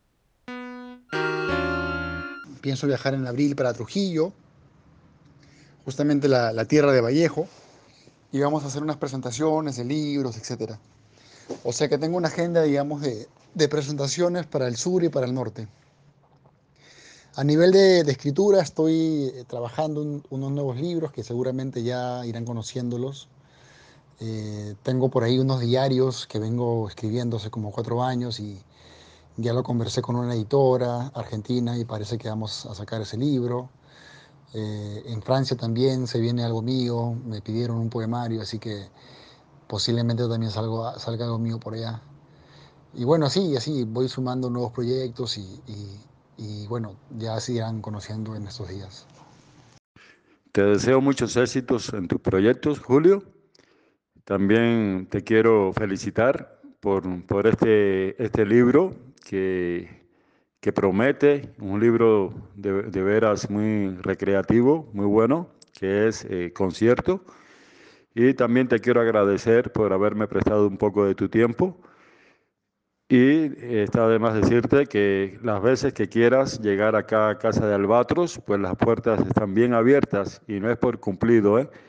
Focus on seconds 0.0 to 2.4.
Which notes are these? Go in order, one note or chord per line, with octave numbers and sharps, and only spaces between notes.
B3
D#3 F#4 G4 A#4 F6
E2 C#4 D4 F4